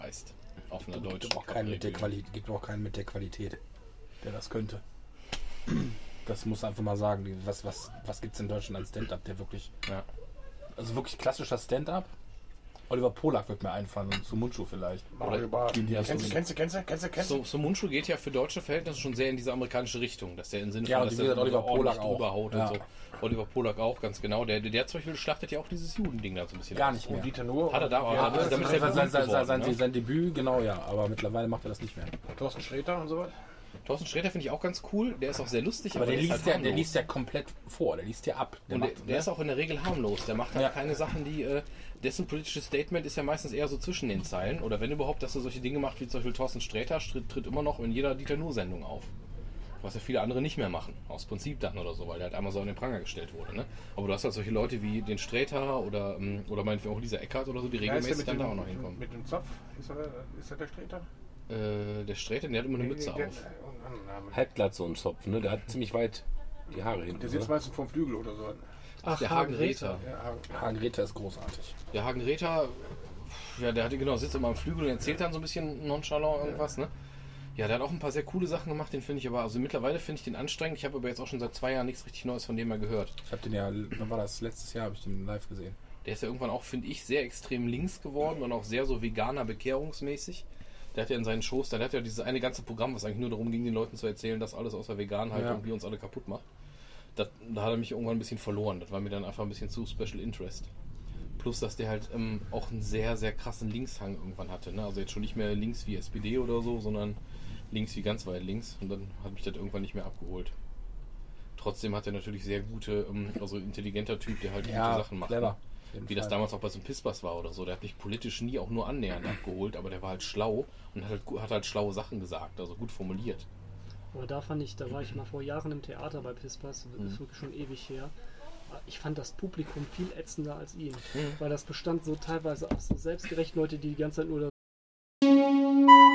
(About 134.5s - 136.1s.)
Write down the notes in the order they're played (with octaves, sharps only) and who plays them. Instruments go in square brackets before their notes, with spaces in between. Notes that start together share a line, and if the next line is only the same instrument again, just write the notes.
[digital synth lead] C#4
[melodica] B5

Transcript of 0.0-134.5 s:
reißt. Auf einer deutschen Gibt auch keinen mit der. Qualität, gibt auch keinen mit der Qualität, der das könnte. Das muss einfach mal sagen. Was, was, was gibt es in Deutschland als Stand-up, der wirklich, Ja. also wirklich klassischer Stand-up? Oliver Polak wird mir einfallen und zu Mundschuh vielleicht. Mario Barth. Ja, Kennst so- du, kennst du, kennst du, kennst du, kennst du? So, so Mundschuh geht ja für deutsche Verhältnisse schon sehr in diese amerikanische Richtung, dass der im Sinne Ja, von, und dass der Oliver Polak auch. drüber haut Ja. und so. Oliver Polak auch, ganz genau. Der, der, der zum Beispiel schlachtet ja auch dieses Judending da so ein bisschen Gar aus. nicht mehr. Und Dieter Nuhr. Hat er da, ja, aber das damit ist er sein, sein, geworden, sein, ne? sein Debüt, genau, ja, aber mittlerweile macht er das nicht mehr. Thorsten Sträter und so was. Thorsten Sträter finde ich auch ganz cool. Der ist auch sehr lustig, Aber der ist liest, halt ja, der liest ja komplett vor, der liest ja ab. Und der, macht- der ist auch in der Regel harmlos. Der macht halt Ja. keine Sachen, die. Äh, dessen politisches Statement ist ja meistens eher so zwischen den Zeilen. Oder wenn überhaupt, dass er solche Dinge macht, wie zum Beispiel Thorsten Sträter, tritt, tritt immer noch in jeder Dieter Nuhr-Sendung auf. Was ja viele andere nicht mehr machen. Aus Prinzip dann oder so, weil der halt einmal so an den Pranger gestellt wurde. Ne? Aber du hast halt solche Leute wie den Sträter oder, ähm, oder meinetwegen auch dieser Eckart oder so, die der regelmäßig dann da auch noch hinkommen. mit dem Zopf? Ist er, ist er der Sträter? Äh, der Sträter, der hat immer eine Mütze auf. So ein Zopf, ne? Der hat ziemlich weit die Haare hinten. der sitzt ne? meistens vorm Flügel oder so. Ach, der Hagen Räther. Ja, Hagen Greta ist großartig. Der Hagen Räther, ja, der hatte genau, sitzt immer am Flügel und erzählt dann so ein bisschen nonchalant irgendwas, ne? Ja, der hat auch ein paar sehr coole Sachen gemacht, den finde ich aber, also mittlerweile finde ich den anstrengend. Ich habe aber jetzt auch schon seit zwei Jahren nichts richtig Neues von dem mehr gehört. Ich habe den ja, wann war das? Letztes Jahr habe ich den live gesehen. Der ist ja irgendwann auch, finde ich, sehr extrem links geworden und auch sehr so veganer bekehrungsmäßig. Der hat ja in seinen Shows, der hat ja dieses eine ganze Programm, was eigentlich nur darum ging, den Leuten zu erzählen, dass alles außer vegan halt Ja. irgendwie uns alle kaputt macht. Das, da hat er mich irgendwann ein bisschen verloren. Das war mir dann einfach ein bisschen zu Special Interest. Plus, dass der halt ähm, auch einen sehr, sehr krassen Linkshang irgendwann hatte. Ne? Also jetzt schon nicht mehr links wie SPD oder so, sondern links wie ganz weit links. Und dann hat mich das irgendwann nicht mehr abgeholt. Trotzdem hat er natürlich sehr gute, ähm, also intelligenter Typ, der halt gute Sachen macht. clever. Wie das Fall. damals auch bei so einem Pispas war oder so. Der hat mich politisch nie auch nur annähernd abgeholt, aber der war halt schlau und hat halt, hat halt schlaue Sachen gesagt, also gut formuliert. Aber da fand ich, da war ich mal vor Jahren im Theater bei Pispas, das Mhm. ist wirklich schon ewig her. Ich fand das Publikum viel ätzender als ihn, Mhm. weil das bestand so teilweise auch so selbstgerecht Leute, die die ganze Zeit nur da